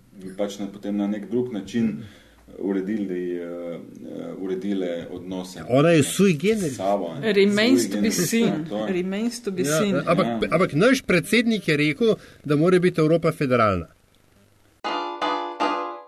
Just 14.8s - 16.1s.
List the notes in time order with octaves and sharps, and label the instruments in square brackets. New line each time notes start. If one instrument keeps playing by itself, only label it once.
[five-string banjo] D4 F4 G#4 B4
D4 F4 G#4 B4
D4 F4 G#4 B4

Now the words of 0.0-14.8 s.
pač ne, potem na nek drug način uh -huh uredili, uh, uredile odnose. Ona je sui generis. Remains to be seen. Remains to be ja, seen. Ampak, ja. ampak naš predsednik je rekel, da mora biti Evropa federalna.